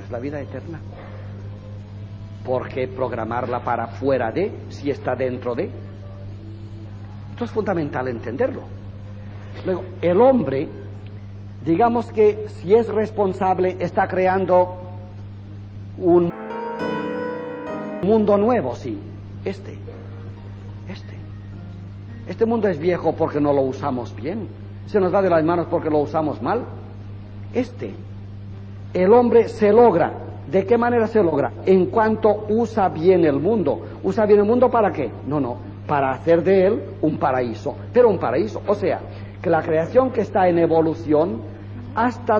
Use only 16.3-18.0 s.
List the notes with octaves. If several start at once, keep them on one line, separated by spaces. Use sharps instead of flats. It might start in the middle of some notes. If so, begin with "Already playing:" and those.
Already playing: B1 A2 E3 A3 C4 A4
A#4
G2 D#3 F#3 A3 C#4 B4
D#3 G#3 B3 D4 G4 D#5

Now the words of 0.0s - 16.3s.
es la vida eterna. ¿Por qué programarla para fuera de si está dentro de? Esto es fundamental entenderlo. Luego, el hombre, digamos que si es responsable, está creando un